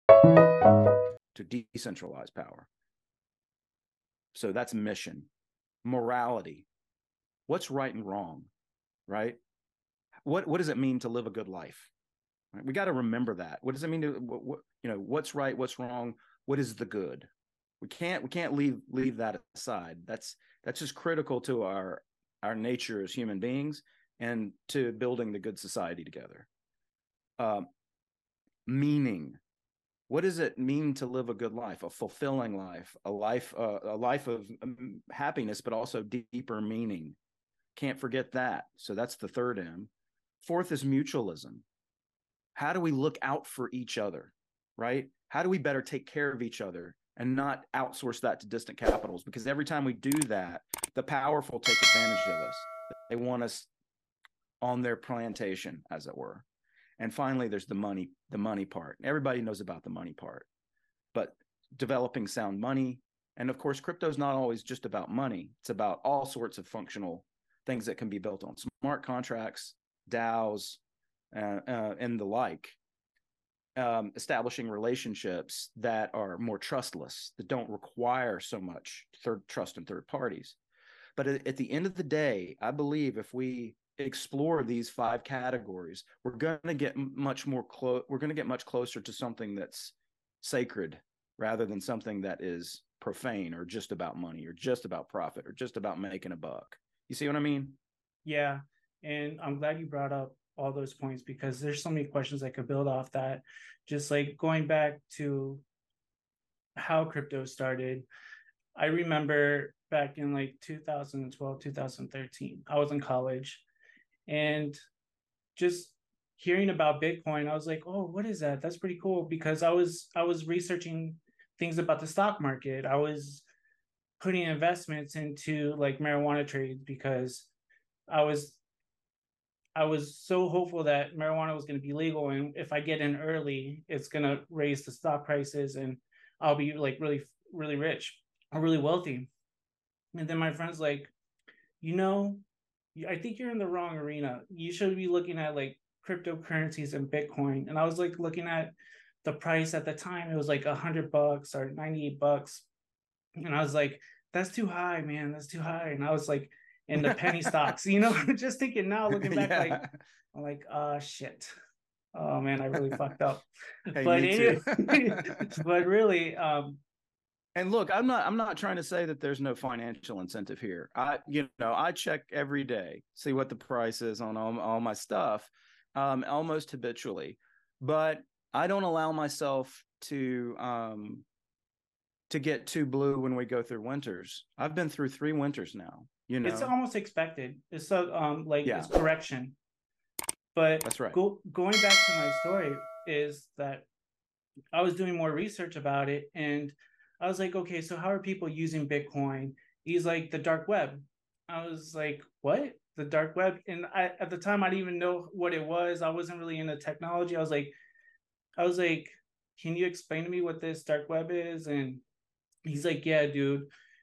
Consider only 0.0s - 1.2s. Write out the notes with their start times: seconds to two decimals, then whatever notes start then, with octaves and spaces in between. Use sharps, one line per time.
0.09 C#5 E5
0.24 E3
0.37 B4 D#5
0.61 F#5
0.65 G#2 C#5 E5
0.86 B4 D#5